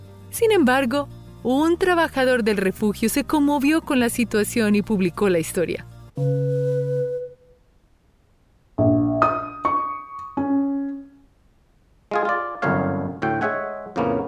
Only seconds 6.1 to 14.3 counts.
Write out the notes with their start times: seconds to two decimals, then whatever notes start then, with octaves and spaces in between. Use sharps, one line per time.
6.17 C#3 B4
8.78 A#1
9.22 D#6
9.65 C#6
10.37 C#4
12.11 G#3 F4 G#4
12.25 F4 D5
12.62 G1 C2 F#2 D3 C#5 F5
13.22 D2 A2 F#4 G5
13.41 G#3 G#4 C#5 E5 F#5 G#5
13.96 F2 A2 C#3 A#3 B3 C#4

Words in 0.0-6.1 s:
Sin embargo, un trabajador del refugio se conmovió con la situación y publicó la historia.